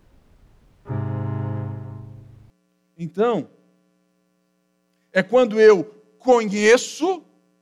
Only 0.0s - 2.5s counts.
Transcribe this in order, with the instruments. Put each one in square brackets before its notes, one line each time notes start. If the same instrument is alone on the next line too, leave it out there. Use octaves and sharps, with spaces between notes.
[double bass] G#2 C3